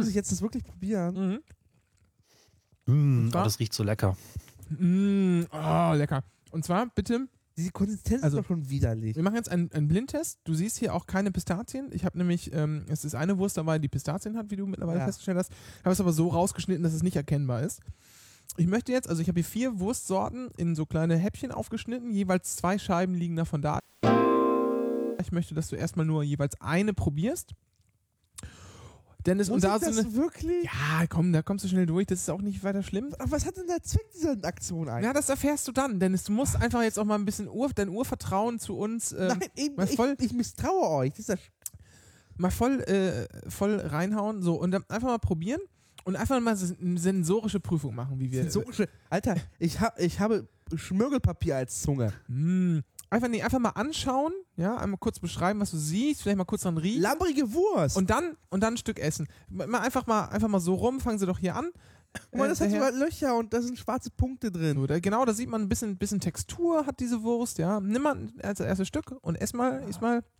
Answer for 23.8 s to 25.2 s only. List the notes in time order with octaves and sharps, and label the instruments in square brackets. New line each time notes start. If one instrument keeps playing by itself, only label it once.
[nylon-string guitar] A#3 G4 D5 [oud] C4 E4 F4